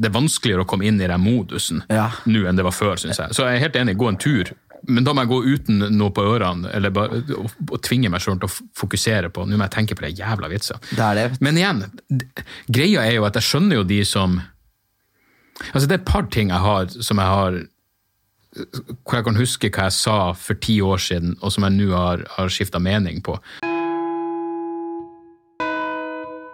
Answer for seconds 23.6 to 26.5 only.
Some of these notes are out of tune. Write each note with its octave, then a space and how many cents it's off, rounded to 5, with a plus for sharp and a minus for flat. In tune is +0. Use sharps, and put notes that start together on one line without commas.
E4 +40 G#5 +0
D#4 +25 B4 +20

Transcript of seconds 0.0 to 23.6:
Det er vanskeligere å komme inn i den modusen Ja. nå enn det var før, syns jeg. Så jeg er helt enig, gå en tur. Men da må jeg gå uten noe på ørene, eller bare og, og tvinge meg sjøl til å fokusere på Nå må jeg tenke på de jævla vitsa. Det er det. Men igjen, greia er jo at jeg skjønner jo de som Altså, det er et par ting jeg har som jeg har hvor jeg kan huske hva jeg sa for ti år siden, og som jeg nå har, har skifta mening på.